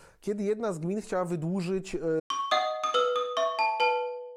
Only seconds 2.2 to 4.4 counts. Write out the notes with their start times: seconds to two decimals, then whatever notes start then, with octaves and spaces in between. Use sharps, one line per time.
2.30 C#6
2.51 D#5 F#5 D#6
2.84 D#6
2.94 B4 E6
3.16 D#6
3.37 E5 C#6
3.59 A5
3.80 B4 A5